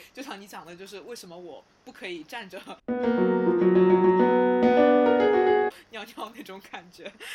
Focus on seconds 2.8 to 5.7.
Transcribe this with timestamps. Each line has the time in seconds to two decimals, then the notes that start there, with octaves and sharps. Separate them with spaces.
2.88 B3
3.03 A#3
3.18 F#3
3.46 F3
3.61 F#3
3.75 F#3
3.90 F#3
4.04 F#3
4.19 B3
4.63 B3
4.77 D4
5.06 A#4
5.20 G#4
5.33 F#4
5.47 G#4